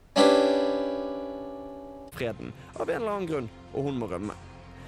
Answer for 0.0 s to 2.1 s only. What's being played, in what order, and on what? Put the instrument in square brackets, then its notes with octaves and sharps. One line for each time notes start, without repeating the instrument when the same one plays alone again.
[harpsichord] C#4 D4 E4 G4 B4 C5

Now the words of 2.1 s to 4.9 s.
freden, av en eller annen grunn, og hun må rømme.